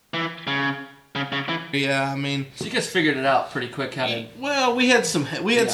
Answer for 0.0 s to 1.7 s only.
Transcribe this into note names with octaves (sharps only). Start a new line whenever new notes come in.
E3
C#3
C#3
C#3
E3